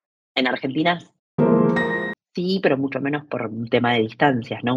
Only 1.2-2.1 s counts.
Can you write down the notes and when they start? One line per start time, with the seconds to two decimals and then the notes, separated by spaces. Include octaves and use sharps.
1.38 F3 G#3 A#3 E4 A#4 C5
1.76 A#6